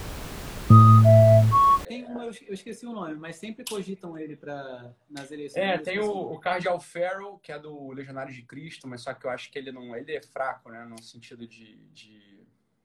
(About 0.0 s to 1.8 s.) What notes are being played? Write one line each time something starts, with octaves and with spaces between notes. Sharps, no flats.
A2 D#6
E5
C#6